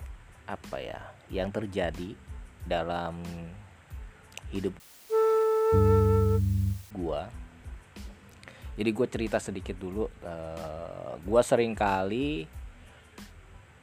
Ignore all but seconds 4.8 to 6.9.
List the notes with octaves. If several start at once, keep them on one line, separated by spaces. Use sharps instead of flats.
A4
D2 G2 G3